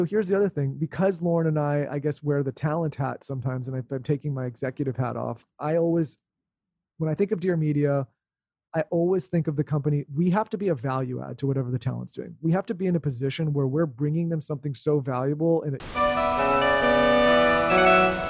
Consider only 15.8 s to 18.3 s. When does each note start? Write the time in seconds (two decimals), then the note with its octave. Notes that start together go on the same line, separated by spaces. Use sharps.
15.95 B3 D5
16.17 E5
16.39 C#3 E5
16.61 D5
16.83 B3 D5
17.26 E3
17.70 F#3 E5
17.78 F#5
17.86 E5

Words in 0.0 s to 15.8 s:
Here's the other thing because Lauryn and I, I guess, wear the talent hat sometimes, and I'm taking my executive hat off. I always, when I think of Dear Media, I always think of the company, we have to be a value add to whatever the talent's doing. We have to be in a position where we're bringing them something so valuable, and